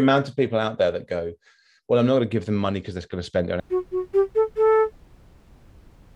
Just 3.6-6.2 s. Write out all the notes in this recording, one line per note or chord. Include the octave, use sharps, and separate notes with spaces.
F#4
F#4
G4
A4
A4